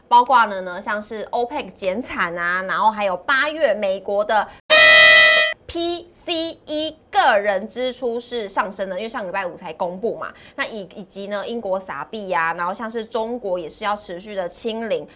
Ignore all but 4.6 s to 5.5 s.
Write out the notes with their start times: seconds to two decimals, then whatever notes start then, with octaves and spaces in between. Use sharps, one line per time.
4.71 D#5 E5